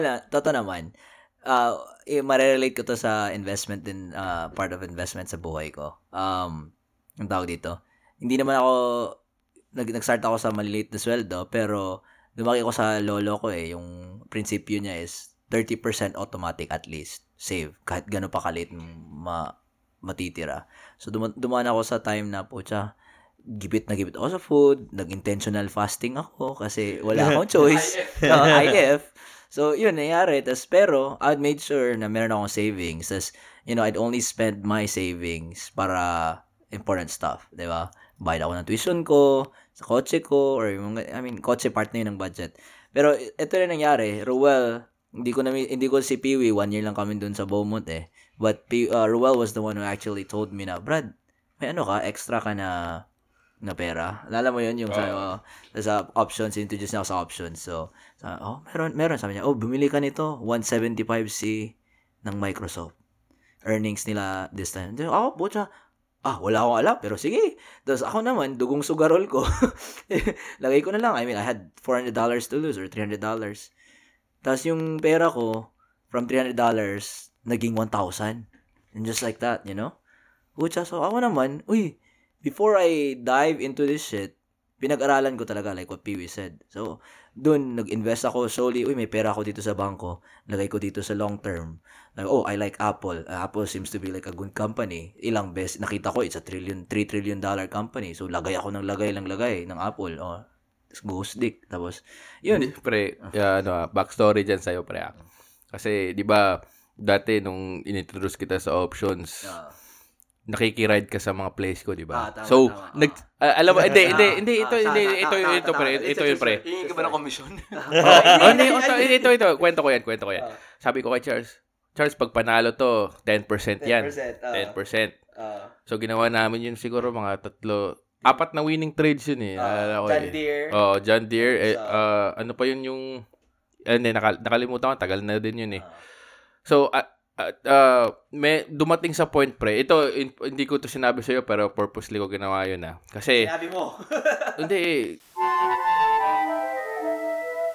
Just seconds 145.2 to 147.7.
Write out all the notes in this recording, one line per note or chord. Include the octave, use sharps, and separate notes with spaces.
F#4 A5 C6
F#4
B5
C5 A5 C6
A4
D#4 G5 B5
D#4
E5 G5
C5
D#5
A4
F#5
D#4 E5
D#4
B4